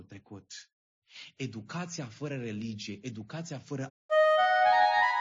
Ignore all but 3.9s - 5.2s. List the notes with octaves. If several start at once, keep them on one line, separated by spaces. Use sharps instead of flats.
D#5
F#5
G#5
A#5
G#5
A#5
B5